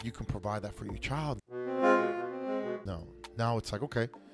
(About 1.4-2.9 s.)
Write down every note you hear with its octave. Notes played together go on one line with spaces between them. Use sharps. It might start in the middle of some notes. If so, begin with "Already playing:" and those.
B2
C4
G#3 F4
B2
B2
C4
G#3
B2